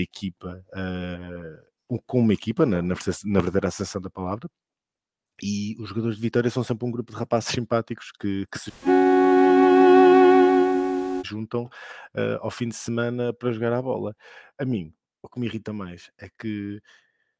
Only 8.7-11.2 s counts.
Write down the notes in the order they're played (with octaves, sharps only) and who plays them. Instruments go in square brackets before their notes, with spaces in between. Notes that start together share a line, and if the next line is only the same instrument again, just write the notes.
[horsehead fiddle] C#4 F#4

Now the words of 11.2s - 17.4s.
juntam ao fim de semana para jogar a bola. A mim, o que me irrita mais é que